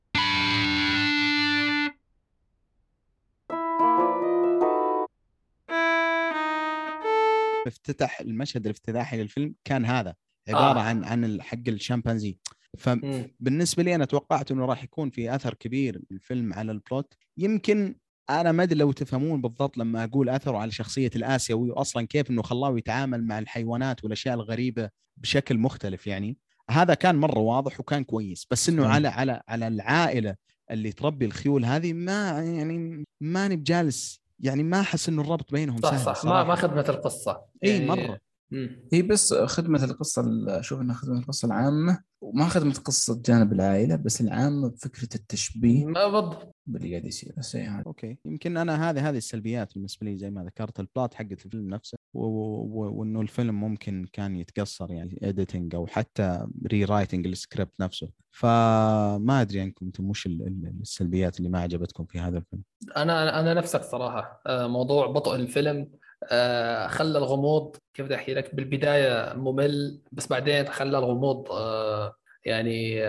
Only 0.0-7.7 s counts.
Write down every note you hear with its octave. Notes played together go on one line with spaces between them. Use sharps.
D4 B5
E4 E5
A#3 E4
F3 B4 D5 B5
D#5
E5
D#4 F#4 A4 B4
E4
D#4
A4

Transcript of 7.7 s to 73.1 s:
افتتح المشهد الافتتاحي للفيلم كان هذا عبارة آه. عن عن حق الشمبانزي فبالنسبه لي أنا توقعت إنه راح يكون في أثر كبير الفيلم على ال plot يمكن أنا ما أدري لو تفهمون بالضبط لما أقول أثره على شخصية الآسيوي واصلا كيف إنه خلاه يتعامل مع الحيوانات والأشياء الغريبة بشكل مختلف يعني. هذا كان مرة واضح وكان كويس بس إنه على على على العائلة اللي تربي الخيول هذه ما يعني ماني بجالس يعني ما أحس إنه الربط بينهم صح سهل صح. ما ما خدمة القصة. إي يعني مرة. هي بس خدمة القصة أشوف إنها خدمة القصة العامة وما خدمة قصة جانب العائلة بس العامة بفكرة التشبيه. ما بالضبط. باللي قاعد يصير. بس أوكي. يمكن أنا هذه هذه السلبيات بالنسبة لي زي ما ذكرت ال plot حقت الفيلم نفسه وإنه الفيلم ممكن كان يتقصر يعني editing أو حتى rewriting ال script نفسه. فما أدري عنكم أنتم وش السلبيات اللي ما عجبتكم في هذا الفيلم. أنا أنا نفسك صراحة. آه، موضوع بطء الفيلم خلى الغموض كيف بدي أحكي لك؟ بالبداية ممل بس بعدين خلى الغموض آه، يعني